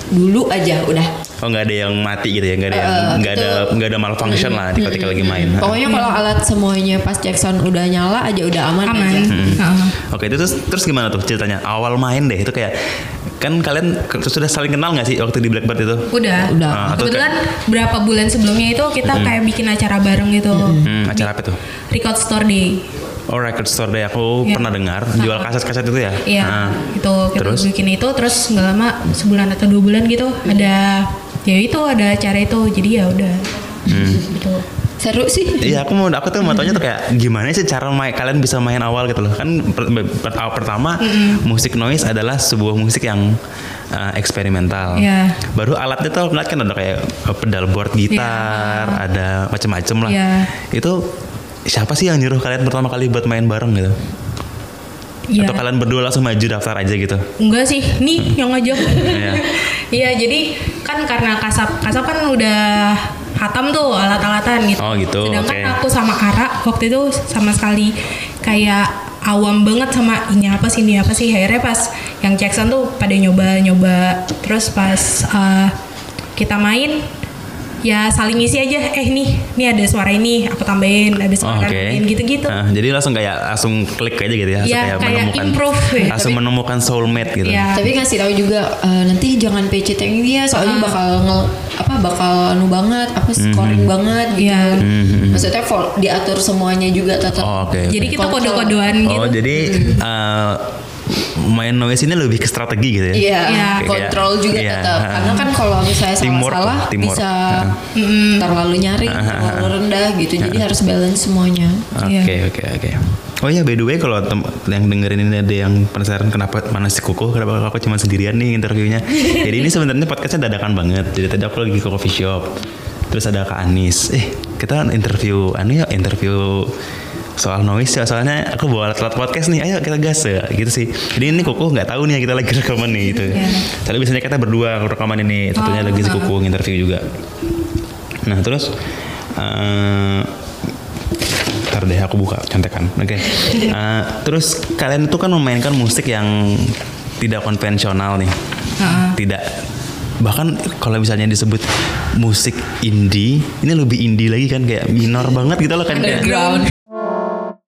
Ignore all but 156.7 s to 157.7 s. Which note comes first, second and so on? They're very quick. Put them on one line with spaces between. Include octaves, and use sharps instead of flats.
A3 F4 G#3 F#3